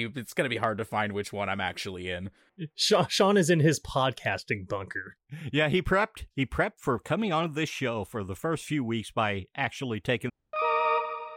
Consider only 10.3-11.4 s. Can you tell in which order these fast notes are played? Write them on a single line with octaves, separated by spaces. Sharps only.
D#5 D#6 D6 A#4 A#5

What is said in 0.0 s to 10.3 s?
It's going to be hard to find which one I'm actually in. Sean, Sean is in his podcasting bunker. Yeah, he prepped. He prepped for coming on this show for the first few weeks by actually taking